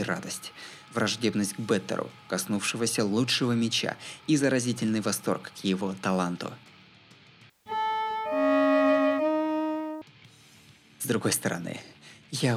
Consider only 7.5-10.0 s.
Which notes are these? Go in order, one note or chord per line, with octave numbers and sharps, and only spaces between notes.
A4
C#4 D#5
D#4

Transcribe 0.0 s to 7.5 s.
радость. Враждебность к Беттеру, коснувшегося лучшего меча, и заразительный восторг к его таланту.